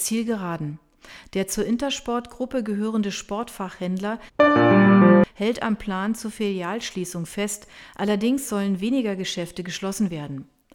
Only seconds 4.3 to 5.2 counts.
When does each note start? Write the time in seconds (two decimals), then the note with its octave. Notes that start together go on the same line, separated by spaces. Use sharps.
4.39 D4 D5
4.56 A#2
4.71 G3
4.86 G3
5.01 F3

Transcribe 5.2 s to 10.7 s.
hält am Plan zur Filialschließung fest, allerdings sollen weniger Geschäfte geschlossen werden.